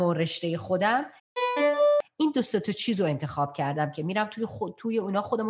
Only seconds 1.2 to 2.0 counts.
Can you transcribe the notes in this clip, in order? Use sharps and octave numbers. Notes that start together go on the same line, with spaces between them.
B4
D4
D5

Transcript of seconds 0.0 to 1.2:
و رشته خودم.